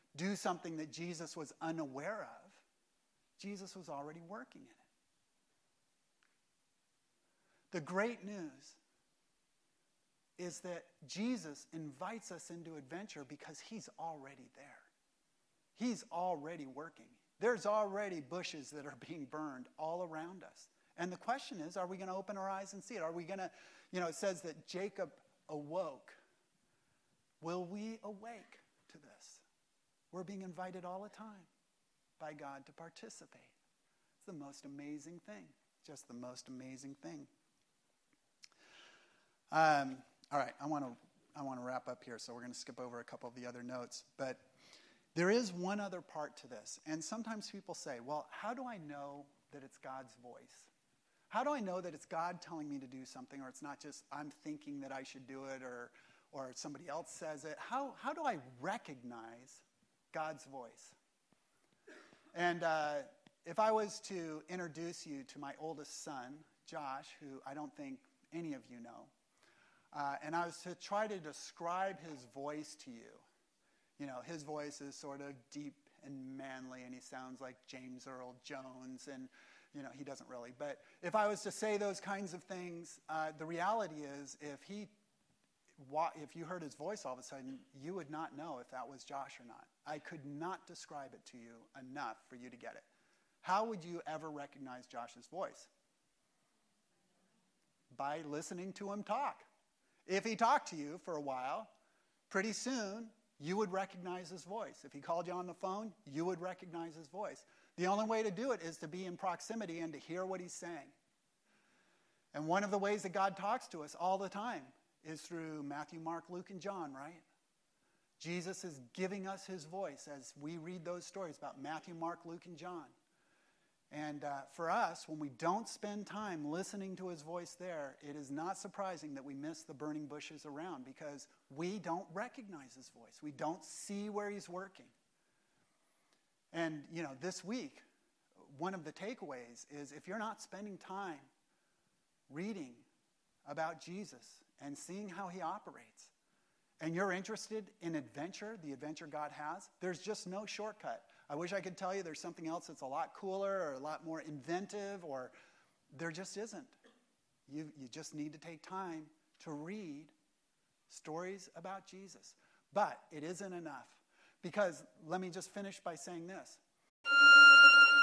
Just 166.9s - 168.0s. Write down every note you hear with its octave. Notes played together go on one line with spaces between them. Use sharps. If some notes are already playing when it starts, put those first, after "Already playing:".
F6